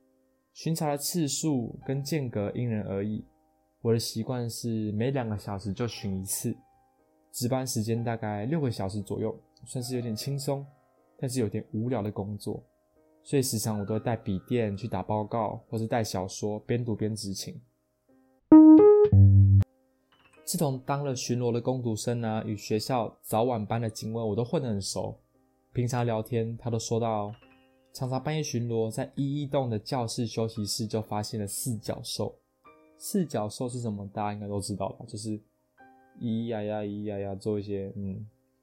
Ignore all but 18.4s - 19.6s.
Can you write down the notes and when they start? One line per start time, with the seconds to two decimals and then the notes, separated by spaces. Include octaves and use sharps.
18.52 D#4
18.79 G#4
19.13 G2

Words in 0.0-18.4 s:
巡查的次数跟间隔因人而异，我的习惯是每两个小时就巡一次，值班时间大概六个小时左右，算是有点轻松，但是有点无聊的工作，所以时常我都会带笔电去打报告，或是带小说边读边执勤。